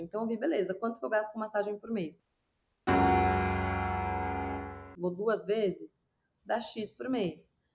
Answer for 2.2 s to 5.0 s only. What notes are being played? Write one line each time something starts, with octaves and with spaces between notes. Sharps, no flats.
C#2 F#2 F#4